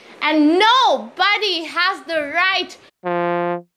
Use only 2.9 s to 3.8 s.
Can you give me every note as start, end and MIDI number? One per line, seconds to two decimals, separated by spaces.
3.05 3.55 53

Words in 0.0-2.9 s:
and nobody has the right